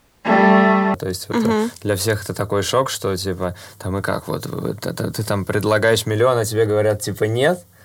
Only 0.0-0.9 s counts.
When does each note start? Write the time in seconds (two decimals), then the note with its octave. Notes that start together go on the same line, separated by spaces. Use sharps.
0.25 G3 A3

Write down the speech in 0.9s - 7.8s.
То есть э, для всех это такой шок, что типа, там и как, вот, это ты там предлагаешь миллион, а тебе говорят, типа, нет.